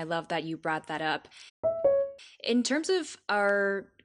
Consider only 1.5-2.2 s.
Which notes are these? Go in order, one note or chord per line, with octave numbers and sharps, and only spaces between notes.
E5
C#5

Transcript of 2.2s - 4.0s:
In terms of our